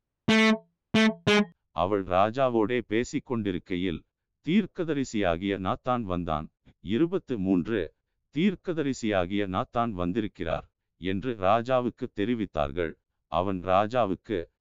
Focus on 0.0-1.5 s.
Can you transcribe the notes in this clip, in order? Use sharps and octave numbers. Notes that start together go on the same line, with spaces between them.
A3
A3
G#3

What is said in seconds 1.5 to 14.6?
அவள் ராஜாவோடே பேசிக் கொண்டிருக்கையில் தீர்க்கதரிசியாகிய நாத்தான் வந்தான். இருபத்து மூன்று. தீர்க்கதரிசியாகிய நாத்தான் வந்திருக்கிறார் என்று ராஜாவுக்கு தெரிவித்தார்கள். அவன் ராஜாவுக்கு